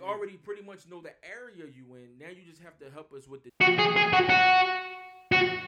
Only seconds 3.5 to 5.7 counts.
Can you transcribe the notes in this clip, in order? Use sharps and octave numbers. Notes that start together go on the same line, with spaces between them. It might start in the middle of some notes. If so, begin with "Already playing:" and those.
F#4
G#4
G#4
F#4
F#4
F#4